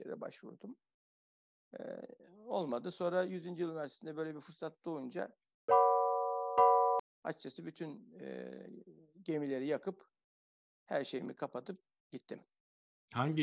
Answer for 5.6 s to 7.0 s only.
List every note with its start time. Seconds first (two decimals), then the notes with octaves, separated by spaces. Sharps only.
5.68 A#4 C#5 F#5 B5 D6
6.58 A#4 C#5 F#5 B5 D6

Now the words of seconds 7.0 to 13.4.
açıkçası bütün e, gemileri yakıp her şeyimi kapatıp gittim. Hangi